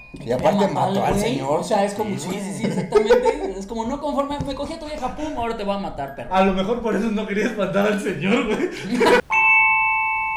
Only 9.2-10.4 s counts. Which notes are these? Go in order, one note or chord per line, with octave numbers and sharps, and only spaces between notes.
A5 C6 C#7 E7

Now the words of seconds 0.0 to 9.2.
Y aparte mató al güey. señor. O sea, es como, sí, sí, sí, exactamente. Es como, no conforme me cogí a tu vieja, pum, ahora te voy a matar, perro. A lo mejor por eso no quería espantar al señor, güey.